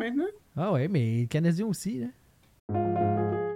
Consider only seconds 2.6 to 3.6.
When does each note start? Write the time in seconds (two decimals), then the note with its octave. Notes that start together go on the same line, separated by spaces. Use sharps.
2.69 G#2
2.74 F4
2.85 F3
2.96 G#2 F4
3.16 F3 G#4
3.32 G#4